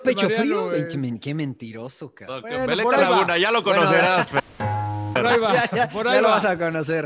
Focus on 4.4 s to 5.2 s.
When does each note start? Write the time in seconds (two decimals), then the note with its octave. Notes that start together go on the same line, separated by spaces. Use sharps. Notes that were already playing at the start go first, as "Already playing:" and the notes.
4.60 G#2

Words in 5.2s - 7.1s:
Fer. ahí va, Ya, ya, por ya ahí lo va. vas a conocer.